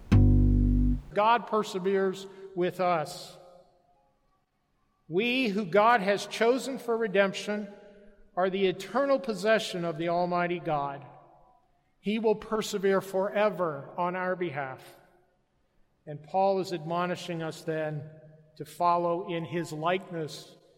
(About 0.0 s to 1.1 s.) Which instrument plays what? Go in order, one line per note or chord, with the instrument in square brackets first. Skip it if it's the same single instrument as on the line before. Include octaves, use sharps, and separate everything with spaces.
[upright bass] G1 B3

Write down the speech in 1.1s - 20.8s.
God perseveres with us. We, who God has chosen for redemption, are the eternal possession of the Almighty God. He will persevere forever on our behalf. And Paul is admonishing us then to follow in his likeness